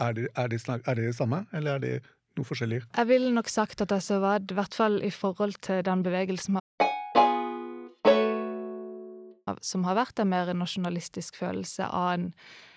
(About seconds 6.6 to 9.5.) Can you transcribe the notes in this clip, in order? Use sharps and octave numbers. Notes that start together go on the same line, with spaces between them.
F#5 G#5
B3 F4 G#4 G5 G#5
A3 F#4 A4 B4 C#5